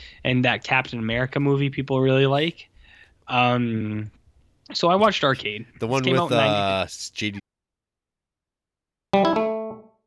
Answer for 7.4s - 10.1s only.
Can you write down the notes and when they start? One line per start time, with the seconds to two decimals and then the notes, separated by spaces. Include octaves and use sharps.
9.13 G3
9.25 E4
9.36 A3